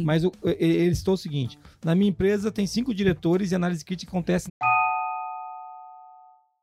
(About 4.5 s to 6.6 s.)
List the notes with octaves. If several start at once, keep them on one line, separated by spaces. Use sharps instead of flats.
F#5 A5 D#6 D#7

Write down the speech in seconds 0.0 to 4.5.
mas ele citou o seguinte: na minha empresa tem cinco diretores e análise crítica acontece